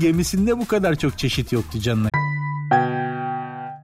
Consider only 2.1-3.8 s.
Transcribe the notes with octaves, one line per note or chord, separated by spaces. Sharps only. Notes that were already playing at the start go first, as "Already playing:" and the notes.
D3 B5 B6
B2 G5 G#6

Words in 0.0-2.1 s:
gemisinde bu kadar çok çeşit yoktu canına